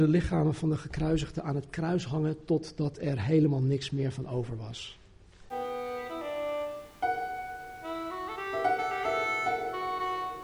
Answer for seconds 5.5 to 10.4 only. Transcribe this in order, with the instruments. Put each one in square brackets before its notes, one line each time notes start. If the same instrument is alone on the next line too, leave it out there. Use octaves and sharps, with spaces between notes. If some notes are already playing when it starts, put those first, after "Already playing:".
Already playing: [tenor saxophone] B3 [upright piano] G5
[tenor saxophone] E4
D4
[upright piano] F#5
[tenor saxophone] E4
F#4
A4
G4
[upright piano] E5
F#5
[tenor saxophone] A4
G4
[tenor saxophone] A4 [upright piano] E5
[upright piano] F#5
[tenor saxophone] F#4
F#4